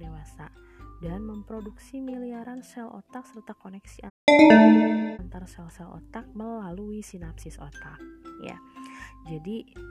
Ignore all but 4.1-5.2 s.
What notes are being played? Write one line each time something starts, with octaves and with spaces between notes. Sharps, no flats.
D4
D#4
A3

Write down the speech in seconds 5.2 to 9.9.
antar sel-sel otak melalui sinapsis otak ya. Jadi